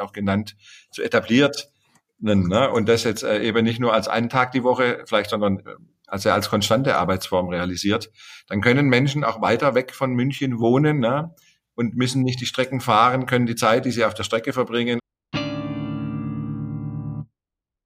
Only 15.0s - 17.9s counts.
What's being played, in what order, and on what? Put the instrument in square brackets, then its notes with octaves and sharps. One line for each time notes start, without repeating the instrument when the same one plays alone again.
[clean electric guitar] D2 A2 D#3 C#4 D4 D5